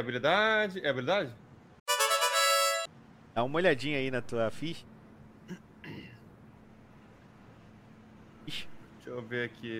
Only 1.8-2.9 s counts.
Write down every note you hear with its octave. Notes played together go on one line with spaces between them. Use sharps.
B4 D5
A4 C#5
C#5 E5
B4 D5
C#5 E5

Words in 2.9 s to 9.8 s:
Dá uma olhadinha aí na tua ficha. Deixa eu ver aqui.